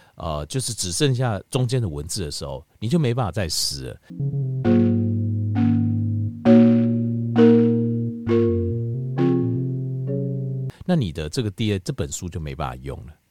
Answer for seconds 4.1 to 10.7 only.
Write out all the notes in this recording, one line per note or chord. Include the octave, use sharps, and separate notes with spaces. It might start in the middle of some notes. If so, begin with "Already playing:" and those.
Already playing: F3 C4 D#4
C#3
C#3
C3
G#2 F#3 A#3 F4 G#4 C5
D#3 A#3 C#4
A#2 A#3 D#4 F#4 C#5
A#3 D#4 A#4
G#2 A#3 F4 A#4
F#2
A#2
C3
C#3 F3 C4 F4 G#4
C3
A#2
C3
F#3 C#4 G#4 C#5